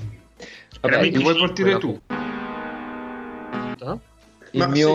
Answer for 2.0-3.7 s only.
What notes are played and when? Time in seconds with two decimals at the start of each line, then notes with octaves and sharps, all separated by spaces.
2.10 D#2 D#3 G#3 B3
3.53 B2 G#3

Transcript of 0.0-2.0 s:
Vabbè, ti vuoi 25 partire tu?